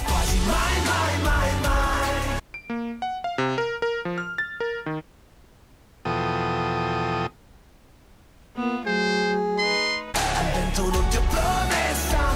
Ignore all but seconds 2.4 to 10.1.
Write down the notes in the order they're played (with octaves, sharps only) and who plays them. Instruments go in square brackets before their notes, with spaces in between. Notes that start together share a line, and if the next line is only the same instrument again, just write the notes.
[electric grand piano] D7
A#3
F#5
F5
C3
A#4
A#4
F3
F6
A6
A#4
D#3
[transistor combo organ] E2 B2 F3 A4 G5 D#6
[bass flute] A#3 [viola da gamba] B3 F4
[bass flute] F#3 [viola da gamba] A3 [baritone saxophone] G#4 [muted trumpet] C5
[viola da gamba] D#4 B4 [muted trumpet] C6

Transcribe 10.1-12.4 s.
Al vento non ti ho promessa